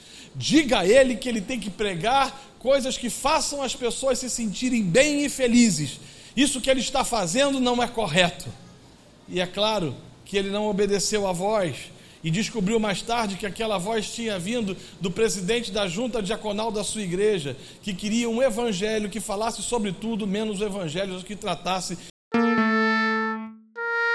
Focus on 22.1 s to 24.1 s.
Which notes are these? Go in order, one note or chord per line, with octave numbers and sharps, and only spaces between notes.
A#3 A4
A3
A#4